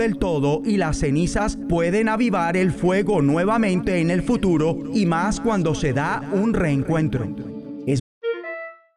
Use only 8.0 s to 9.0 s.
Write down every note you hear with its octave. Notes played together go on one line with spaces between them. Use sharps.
A#4
F4
E5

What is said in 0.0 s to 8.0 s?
del todo y las cenizas pueden avivar el fuego nuevamente en el futuro y más cuando se da un reencuentro. Es